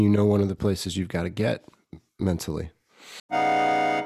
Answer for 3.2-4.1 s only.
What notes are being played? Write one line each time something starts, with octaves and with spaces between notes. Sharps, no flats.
C#3 G3 B3 D#4 F5 F#5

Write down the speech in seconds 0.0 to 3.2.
you know one of the places you've got to get mentally